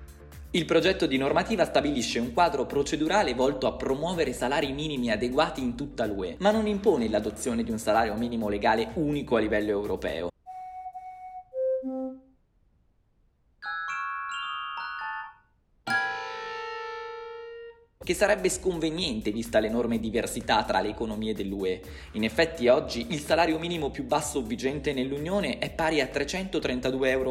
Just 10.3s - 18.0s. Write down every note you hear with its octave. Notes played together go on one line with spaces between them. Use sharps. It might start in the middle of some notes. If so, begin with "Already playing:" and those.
F#5
F#5
C5
C4
G#5 E6 F#6 G#6
C#6 F6 D7 E7
F6 F7 G7
D#6
A#5 F#6
A5 A6
A4 A#4 G5 B5 F6 G#6